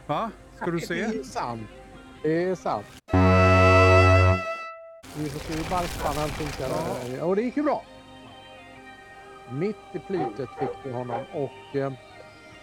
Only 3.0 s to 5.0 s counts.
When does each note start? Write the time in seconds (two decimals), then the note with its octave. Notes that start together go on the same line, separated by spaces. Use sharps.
3.13 F#2 E5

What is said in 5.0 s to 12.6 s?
Vi får se hur barkspannan funkar. Ja. Och det gick ju bra. Mitt i plytet fick du honom och eh,